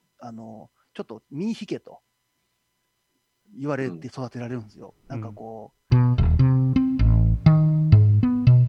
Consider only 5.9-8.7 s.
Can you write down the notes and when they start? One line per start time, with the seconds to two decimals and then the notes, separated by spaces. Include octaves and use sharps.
5.92 B2
6.18 D#1
6.39 C3
6.76 C4
6.99 A1
7.46 D#3
7.92 G#2
8.23 B3
8.47 B2